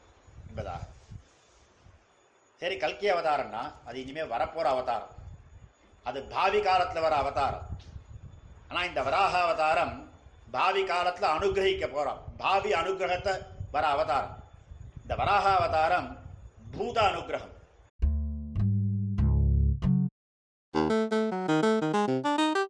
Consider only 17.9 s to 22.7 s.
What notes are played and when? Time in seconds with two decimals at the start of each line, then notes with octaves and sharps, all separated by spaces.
18.02 D2
18.56 G#2 G3
19.18 C#2 G#2
19.82 C#3 F#3
20.75 D#2
20.90 A3
21.11 A3
21.31 F#3
21.48 D#3
21.63 A3
21.82 D#3
21.93 G#3
22.08 C3
22.24 D4
22.38 D#4
22.55 G4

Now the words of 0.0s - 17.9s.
என்பதாக. சரி கல்கி அவதாரம்னா அது இனிமேல் வரப்போகிற அவதாரம். அது பாவி காலத்தில் வர அவதாரம். ஆனால் இந்த வராக அவதாரம் பாவி காலத்தில் அனுகிரகிக்க போகிறோம் பாவி அனுகிரகத்தை வர அவதாரம். இந்த வராக அவதாரம் பூத அனுகிரகம்.